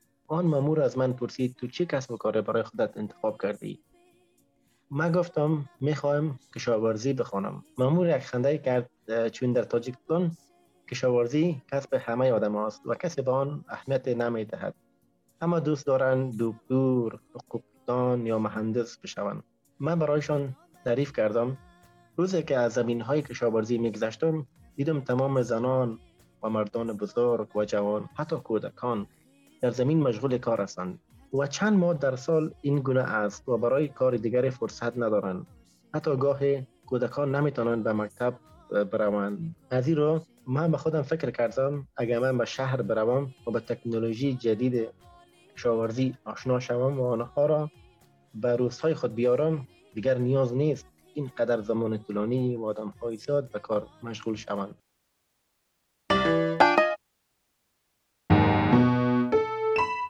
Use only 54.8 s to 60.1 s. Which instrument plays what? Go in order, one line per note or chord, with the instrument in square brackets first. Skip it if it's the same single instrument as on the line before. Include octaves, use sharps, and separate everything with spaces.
[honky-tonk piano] C2 A6 F#7 [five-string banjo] D5
[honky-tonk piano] E3
[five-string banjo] D4 G5 [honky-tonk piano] F4 G#5
[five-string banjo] D#5
[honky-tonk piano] F#1 D#2 G#2
B2
A4
B5 E7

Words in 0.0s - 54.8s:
آن مامور از من پرسید تو چی کسب و کار برای خودت انتخاب کردی؟ من گفتم می‌خواهم کشاورزی بخوانم. مامور یک خنده کرد چون در تاجیکستان کشاورزی کسب همه آدم هاست و کسی به آن اهمیت نمی دهد اما دوست دارند دکتر قبطان یا مهندس بشوند. من برایشان تعریف کردم. روزی که از زمین های کشاورزی میگذشتم دیدم تمام زنان و مردان بزرگ و جوان حتی کودکان در زمین مشغول کار هستند و چند ماه در سال این گونه است و برای کار دیگری فرصت ندارند. حتی گاه کودکان نمی‌تونند به مکتب بروند. از این رو من به خودم فکر کردم اگر من به شهر بروم و به تکنولوژی جدید کشاورزی آشنا شوم و آنها را به روزهای خود بیارم دیگر نیاز نیست. این قدر زمان طولانی و آدم های زیاد به کار مشغول شوند.